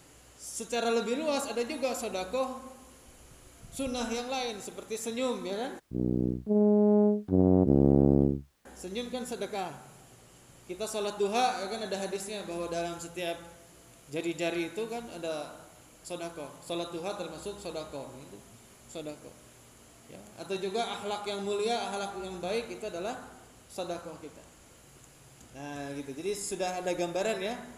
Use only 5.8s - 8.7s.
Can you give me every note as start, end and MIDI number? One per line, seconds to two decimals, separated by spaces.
5.92 6.37 35
6.48 7.17 56
7.29 7.63 42
7.66 8.36 37